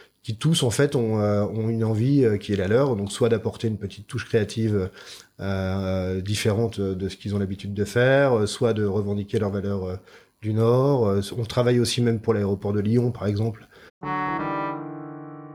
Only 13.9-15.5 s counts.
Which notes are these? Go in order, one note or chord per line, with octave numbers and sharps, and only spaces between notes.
D3 F#3
E3
D#3 G3